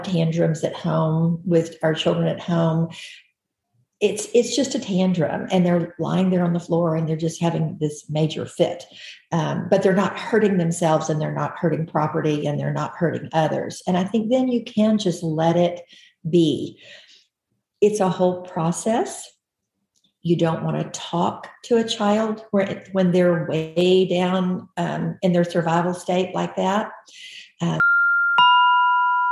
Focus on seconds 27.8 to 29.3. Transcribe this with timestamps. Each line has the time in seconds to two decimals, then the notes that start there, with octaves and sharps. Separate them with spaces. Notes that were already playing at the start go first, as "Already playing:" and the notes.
Already playing: F6
28.38 B5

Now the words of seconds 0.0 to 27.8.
tantrums at home with our children at home, it's it's just a tantrum and they're lying there on the floor and they're just having this major fit. Um, but they're not hurting themselves and they're not hurting property and they're not hurting others. And i think then you can just let it be it's a whole process. You don't want to talk to a child when they're way down um, in their survival state like that. Uh,